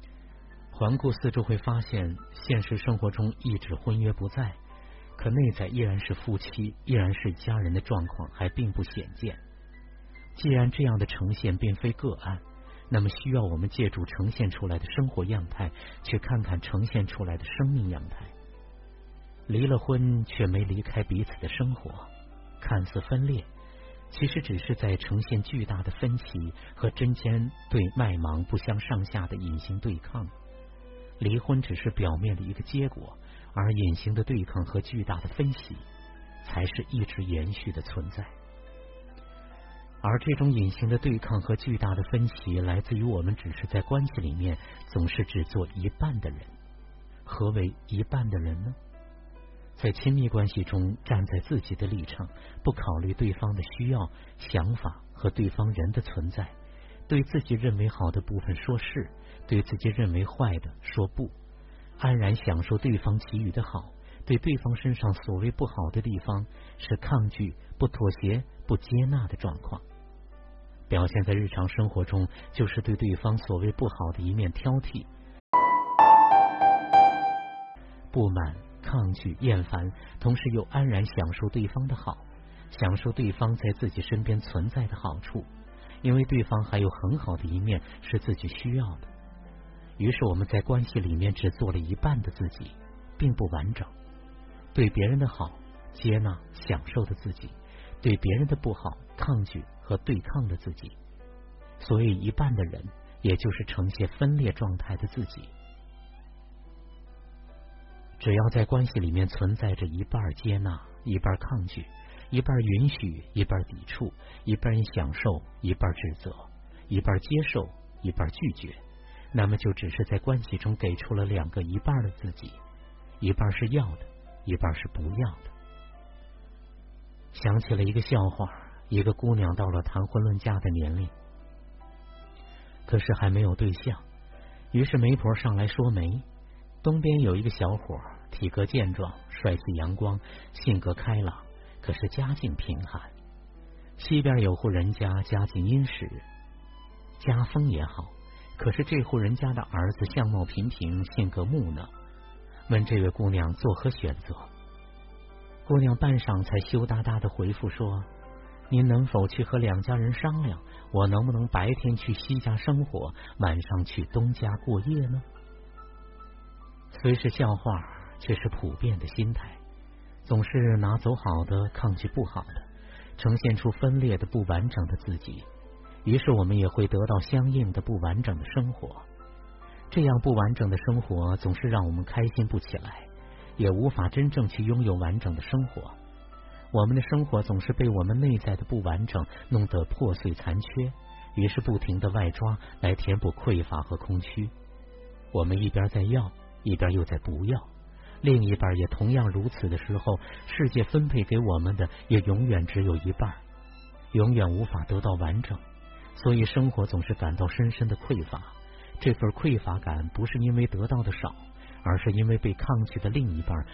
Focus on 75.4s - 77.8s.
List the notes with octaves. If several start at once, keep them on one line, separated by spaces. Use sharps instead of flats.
B5
A5
G5
G5
G5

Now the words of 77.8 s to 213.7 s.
不满。抗拒、厌烦，同时又安然享受对方的好，享受对方在自己身边存在的好处，因为对方还有很好的一面是自己需要的。于是我们在关系里面只做了一半的自己，并不完整。对别人的好接纳、享受的自己，对别人的不好抗拒和对抗的自己，所以一半的人，也就是呈现分裂状态的自己。只要在关系里面存在着一半接纳，一半抗拒，一半允许，一半抵触，一半享受，一半指责，一半接受，一半拒绝，那么就只是在关系中给出了两个一半的自己，一半是要的，一半是不要的。想起了一个笑话：一个姑娘到了谈婚论嫁的年龄，可是还没有对象，于是媒婆上来说媒。东边有一个小伙，体格健壮，帅气阳光，性格开朗，可是家境贫寒。西边有户人家，家境殷实，家风也好，可是这户人家的儿子相貌平平，性格木讷。问这位姑娘作何选择？姑娘半晌才羞答答的回复说：“您能否去和两家人商量，我能不能白天去西家生活，晚上去东家过夜呢？”虽是笑话，却是普遍的心态。总是拿走好的，抗拒不好的，呈现出分裂的、不完整的自己。于是我们也会得到相应的不完整的生活。这样不完整的生活，总是让我们开心不起来，也无法真正去拥有完整的生活。我们的生活总是被我们内在的不完整弄得破碎残缺，于是不停的外抓来填补匮乏和空虚。我们一边在要。一边又在不要，另一半也同样如此的时候，世界分配给我们的也永远只有一半，永远无法得到完整，所以生活总是感到深深的匮乏。这份匮乏感不是因为得到的少，而是因为被抗拒的另一半